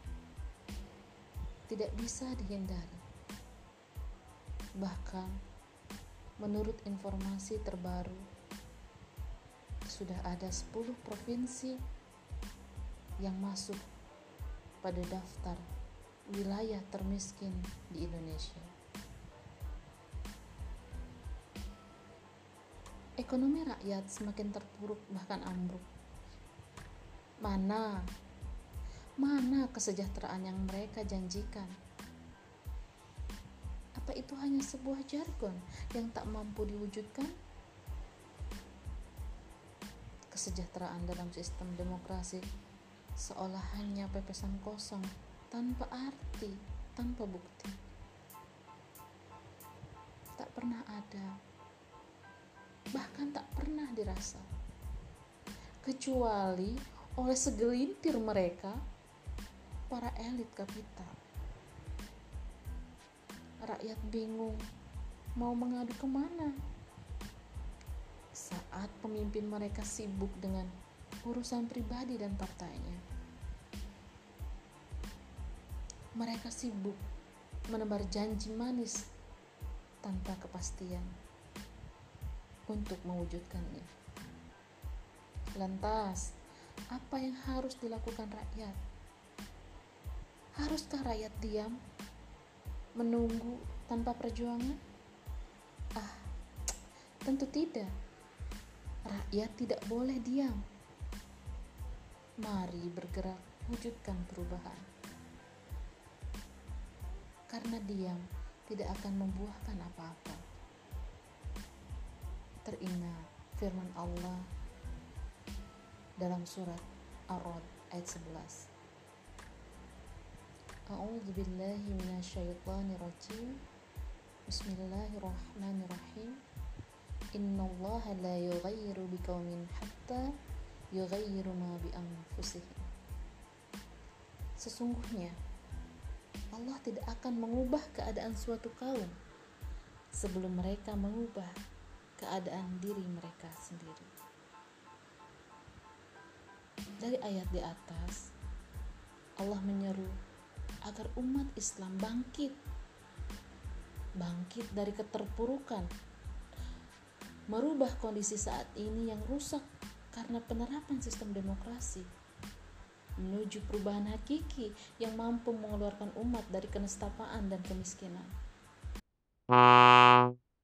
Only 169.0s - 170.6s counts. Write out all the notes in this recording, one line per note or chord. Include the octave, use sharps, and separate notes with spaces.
B2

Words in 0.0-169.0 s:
tidak bisa dihindari. Bahkan menurut informasi terbaru sudah ada 10 provinsi yang masuk pada daftar wilayah termiskin di Indonesia. Ekonomi rakyat semakin terpuruk bahkan ambruk. Mana? Mana kesejahteraan yang mereka janjikan? Apa itu hanya sebuah jargon yang tak mampu diwujudkan? Kesejahteraan dalam sistem demokrasi seolah hanya pepesan kosong tanpa arti, tanpa bukti. Tak pernah ada bahkan tak pernah dirasa. Kecuali oleh segelintir mereka, para elit kapital. Rakyat bingung mau mengadu ke mana saat pemimpin mereka sibuk dengan urusan pribadi dan partainya. Mereka sibuk menebar janji manis tanpa kepastian untuk mewujudkannya. Lantas, apa yang harus dilakukan rakyat? Haruskah rakyat diam, menunggu tanpa perjuangan? Ah, tentu tidak. Rakyat tidak boleh diam. Mari bergerak wujudkan perubahan. Karena diam tidak akan membuahkan apa-apa teringat firman Allah dalam surat Ar-Rod ayat 11. A'udzu billahi minasyaitonir rajim. Bismillahirrahmanirrahim. Innallaha la yughayyiru biqaumin hatta yughayyiru ma bi anfusihim. Sesungguhnya Allah tidak akan mengubah keadaan suatu kaum sebelum mereka mengubah keadaan diri mereka sendiri. Dari ayat di atas, Allah menyeru agar umat Islam bangkit, bangkit dari keterpurukan, merubah kondisi saat ini yang rusak karena penerapan sistem demokrasi menuju perubahan hakiki yang mampu mengeluarkan umat dari kenestapaan dan kemiskinan.